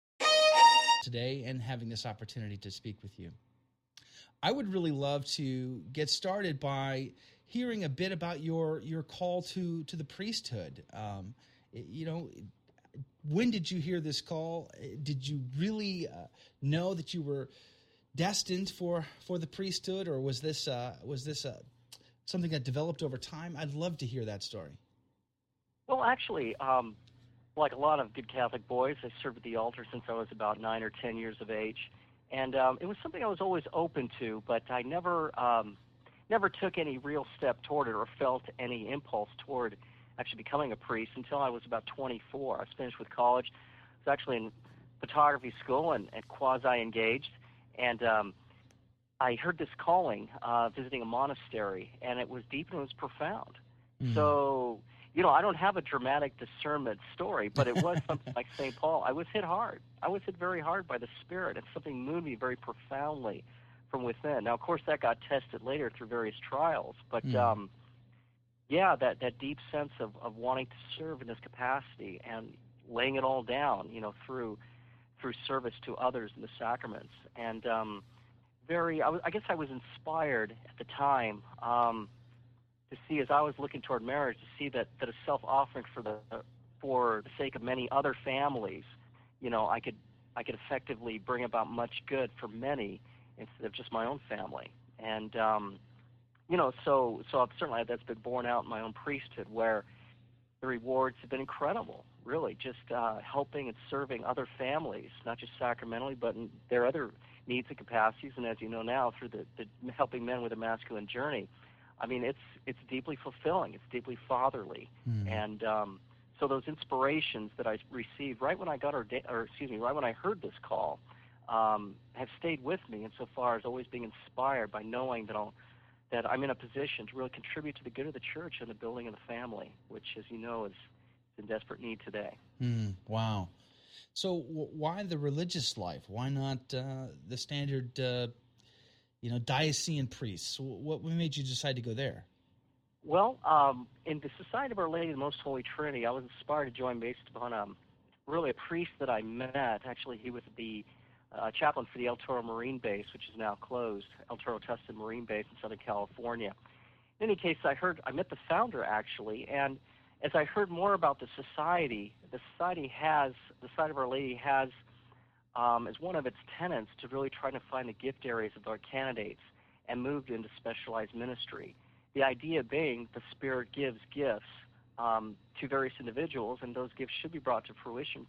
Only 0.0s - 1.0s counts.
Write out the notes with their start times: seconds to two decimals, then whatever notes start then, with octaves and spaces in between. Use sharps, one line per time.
0.22 D#5
0.56 A#5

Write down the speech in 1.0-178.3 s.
today and having this opportunity to speak with you. I would really love to get started by hearing a bit about your your call to to the priesthood. Um, you know, when did you hear this call? Did you really uh, know that you were destined for for the priesthood, or was this uh, was this uh, something that developed over time? I'd love to hear that story. Well, actually, um, like a lot of good Catholic boys, I served at the altar since I was about nine or ten years of age, and um, it was something I was always open to, but I never um, never took any real step toward it or felt any impulse toward actually becoming a priest until I was about 24. I was finished with college. I was actually in photography school and, and quasi engaged, and um, I heard this calling uh, visiting a monastery, and it was deep and it was profound. So, you know, I don't have a dramatic discernment story, but it was something like St. Paul. I was hit hard. I was hit very hard by the Spirit, and something moved me very profoundly from within. Now, of course, that got tested later through various trials, but um, yeah, that that deep sense of of wanting to serve in this capacity and laying it all down, you know, through through service to others in the sacraments, and um, very. I, was- I guess I was inspired at the time. Um, to see as I was looking toward marriage to see that that a self offering for the for the sake of many other families, you know, I could I could effectively bring about much good for many instead of just my own family. And um, you know, so so certainly that's been borne out in my own priesthood where the rewards have been incredible. Really, just uh, helping and serving other families, not just sacramentally, but in their other needs and capacities. And as you know now, through the, the helping men with a masculine journey, I mean, it's it's deeply fulfilling. It's deeply fatherly, and um, so those inspirations that I received right when I got ordained, or excuse me, right when I heard this call, um, have stayed with me insofar as always being inspired by knowing that I'll that I'm in a position to really contribute to the good of the church and the building of the family, which, as you know, is in desperate need today. Mm, wow. So, w- why the religious life? Why not uh, the standard, uh, you know, diocesan priests? What, what made you decide to go there? Well, um, in the Society of Our Lady of the Most Holy Trinity, I was inspired to join based upon um, really a priest that I met. Actually, he was the uh, chaplain for the El Toro Marine Base, which is now closed, El Toro Tustin Marine Base in Southern California. In any case, I heard I met the founder actually, and as I heard more about the society, the society has the Society of Our Lady has um, as one of its tenets to really try to find the gift areas of our candidates and moved into specialized ministry. The idea being the Spirit gives gifts um, to various individuals, and those gifts should be brought to fruition